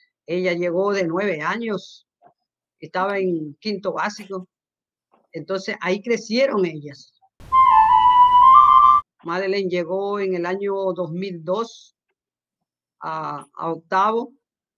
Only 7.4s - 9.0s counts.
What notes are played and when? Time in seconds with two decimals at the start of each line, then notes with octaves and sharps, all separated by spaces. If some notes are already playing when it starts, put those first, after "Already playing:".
7.52 C6
7.66 B5
7.71 A5
7.89 B5
8.08 B5
8.27 B5
8.41 C6
8.54 D6
8.68 C6
8.81 D6